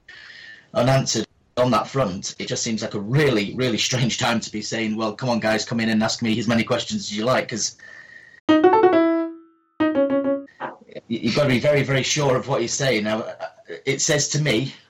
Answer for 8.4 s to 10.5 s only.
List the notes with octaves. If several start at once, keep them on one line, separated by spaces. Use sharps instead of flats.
D#4
F#4
A4
F#4
E4
D#4
C#4
C#4
C#4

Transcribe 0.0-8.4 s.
unanswered on that front, it just seems like a really really strange time to be saying, well, come on guys, come in and ask me as many questions as you like because